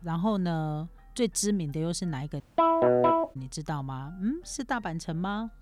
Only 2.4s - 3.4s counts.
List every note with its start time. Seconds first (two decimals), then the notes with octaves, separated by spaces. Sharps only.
2.58 E4
2.82 B2
3.04 E4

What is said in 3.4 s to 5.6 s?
你知道吗？嗯，是大阪城吗？